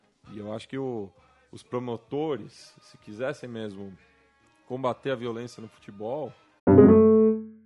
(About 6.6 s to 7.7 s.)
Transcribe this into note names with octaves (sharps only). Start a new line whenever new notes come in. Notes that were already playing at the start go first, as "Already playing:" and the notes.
G2
C3
G#3
F#2
A3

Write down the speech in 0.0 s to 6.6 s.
E eu acho que o, os promotores, se quisessem mesmo combater a violência no futebol,